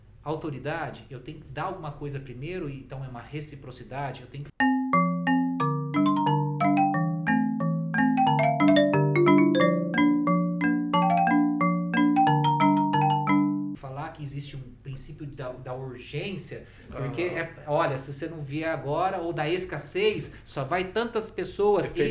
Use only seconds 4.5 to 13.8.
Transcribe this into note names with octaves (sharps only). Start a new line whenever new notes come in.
C4
F3
C4
D3 D6
G3 D4
C6
A#5
D3 A5
G3 D4 F5
G5
E3
A3 C4
E3
A3 C4
G5
D3 A5
E5
F5
G3 D4
E5
D5
D3 G4
F4
G3 D4
E4
C5
F3 D5
A#3 D4
F3
A#3 D4
F3 A5
G5
F5
G5
A#3 D4
F3
A#3 D4
G5
D3 A5
A#5
G3 D4 A#5
A#5
D3 A5
G5
A5
G3 D4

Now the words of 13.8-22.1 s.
falar que existe um princípio da, da urgência, porque, Aham. é, olha, se você não vier agora, ou da escassez, só vai tantas pessoas Efeito